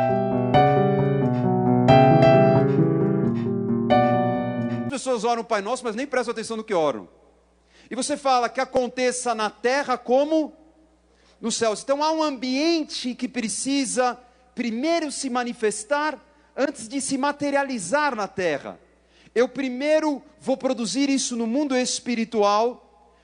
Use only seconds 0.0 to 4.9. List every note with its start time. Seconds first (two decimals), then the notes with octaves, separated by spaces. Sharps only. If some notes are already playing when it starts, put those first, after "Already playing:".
Already playing: B2 E5 G5
0.09 G3
0.31 B2
0.54 C#3 D5 F#5
0.76 G3
0.99 C#3
1.21 B2
1.44 F#3
1.66 B2
1.88 C#3 E5 G5
2.11 E3
2.22 E5 G5
2.33 G3
2.55 C#3
2.78 E3
3.01 G3
3.23 A#2
3.46 G3
3.68 A#2
3.90 B2 D5 F#5
4.13 F#3
4.35 B2
4.58 A#2